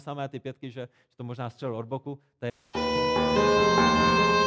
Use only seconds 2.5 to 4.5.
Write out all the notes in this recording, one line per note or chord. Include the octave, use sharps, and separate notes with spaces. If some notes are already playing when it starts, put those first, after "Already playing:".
D#2 B4
D#3
D#2
G#3 C5
F1
D#2
F1
G#3